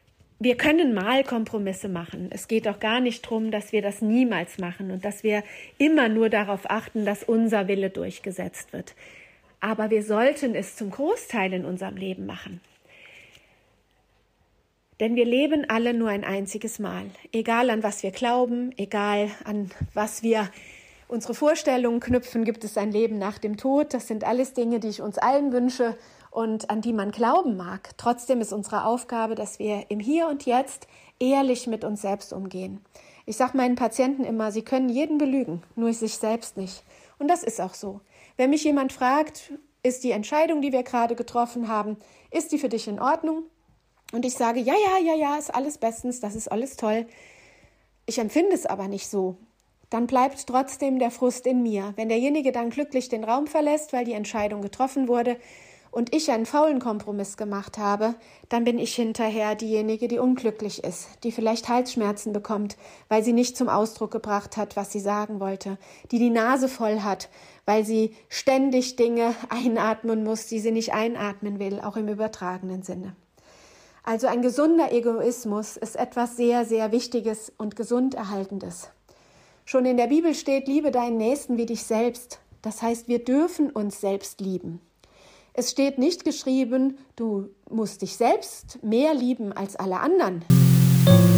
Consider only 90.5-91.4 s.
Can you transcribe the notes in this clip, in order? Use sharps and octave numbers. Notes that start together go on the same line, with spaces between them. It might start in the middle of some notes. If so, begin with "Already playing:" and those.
Already playing: C3 F3
A2 F3 C#5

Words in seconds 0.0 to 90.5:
wir können mal Kompromisse machen. Es geht auch gar nicht darum, dass wir das niemals machen und dass wir immer nur darauf achten, dass unser Wille durchgesetzt wird. Aber wir sollten es zum Großteil in unserem Leben machen. Denn wir leben alle nur ein einziges Mal. Egal an was wir glauben, egal an was wir unsere Vorstellungen knüpfen, gibt es ein Leben nach dem Tod. Das sind alles Dinge, die ich uns allen wünsche und an die man glauben mag. Trotzdem ist unsere Aufgabe, dass wir im Hier und Jetzt ehrlich mit uns selbst umgehen. Ich sage meinen Patienten immer, sie können jeden belügen, nur sich selbst nicht. Und das ist auch so. Wenn mich jemand fragt, ist die Entscheidung, die wir gerade getroffen haben, ist die für dich in Ordnung? Und ich sage, ja, ja, ja, ja, ist alles bestens, das ist alles toll. Ich empfinde es aber nicht so. Dann bleibt trotzdem der Frust in mir. Wenn derjenige dann glücklich den Raum verlässt, weil die Entscheidung getroffen wurde, und ich einen faulen Kompromiss gemacht habe, dann bin ich hinterher diejenige, die unglücklich ist, die vielleicht Halsschmerzen bekommt, weil sie nicht zum Ausdruck gebracht hat, was sie sagen wollte, die die Nase voll hat, weil sie ständig Dinge einatmen muss, die sie nicht einatmen will, auch im übertragenen Sinne. Also ein gesunder Egoismus ist etwas sehr, sehr Wichtiges und gesund erhaltendes. Schon in der Bibel steht, liebe deinen Nächsten wie dich selbst. Das heißt, wir dürfen uns selbst lieben. Es steht nicht geschrieben, du musst dich selbst mehr lieben als alle anderen.